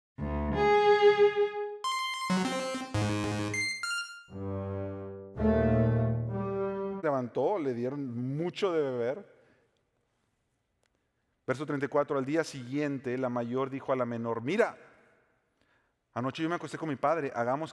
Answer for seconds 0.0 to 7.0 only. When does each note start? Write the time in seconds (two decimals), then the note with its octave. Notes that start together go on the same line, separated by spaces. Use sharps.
0.18 D2
0.54 G#4
1.84 C6
2.30 F#3
2.45 C4
2.94 G#2
3.54 C7
3.83 F6
4.32 G2
5.37 D#2 A#2 A3
6.30 G3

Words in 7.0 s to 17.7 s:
levantó, le dieron mucho de beber. Verso 34, al día siguiente la mayor dijo a la menor, mira, anoche yo me acosté con mi padre, hagamos